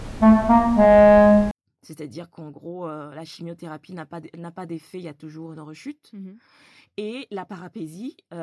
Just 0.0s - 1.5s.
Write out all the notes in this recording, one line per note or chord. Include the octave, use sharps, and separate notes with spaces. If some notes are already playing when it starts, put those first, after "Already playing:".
A3
A#3
G#3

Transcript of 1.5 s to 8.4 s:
c'est-à-dire qu'en gros, euh, la chimiothérapie n'a pas d- n'a pas d'effet, il y a toujours une rechute. Mhm. Et la parapésie,